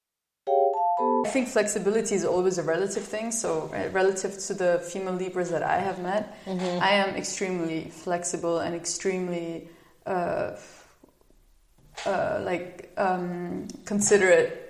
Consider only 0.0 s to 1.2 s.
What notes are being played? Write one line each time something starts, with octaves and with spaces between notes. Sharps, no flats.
G4 G#4 C#5 F5 G5
F5 A5
B3 G4 A4 C5 A5 B5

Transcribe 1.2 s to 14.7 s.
think flexibility is always a relative thing. So, uh, relative to the female Libras that I have met, mm-hmm. I am extremely flexible and extremely, uh, uh, like um, considerate